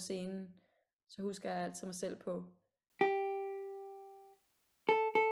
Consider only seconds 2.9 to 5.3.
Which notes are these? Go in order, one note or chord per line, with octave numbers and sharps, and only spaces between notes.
G4
A4
A4